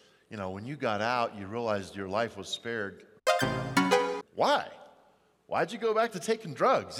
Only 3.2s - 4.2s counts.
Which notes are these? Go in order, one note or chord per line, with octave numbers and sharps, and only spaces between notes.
C5 D#5 F5
A1 C3 G6 A6
F#3 C#4 B5 F6 A6 C#7
G#4 B4 G5 G#5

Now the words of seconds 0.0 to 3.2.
you know, when you got out, you realized your life was spared.